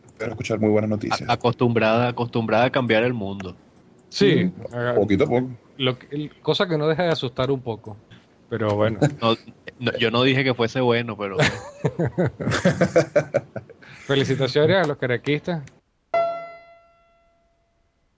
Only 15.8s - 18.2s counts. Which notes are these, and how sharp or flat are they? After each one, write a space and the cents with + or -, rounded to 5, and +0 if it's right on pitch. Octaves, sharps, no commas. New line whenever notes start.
E5 +45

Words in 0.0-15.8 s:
Espero escuchar muy buenas noticias. Acostumbrada, acostumbrada a cambiar el mundo. Sí, poquito a poco. Lo cosa que no deja de asustar un poco. Pero bueno. yo no dije que fuese bueno, pero. Felicitaciones a los caraquistas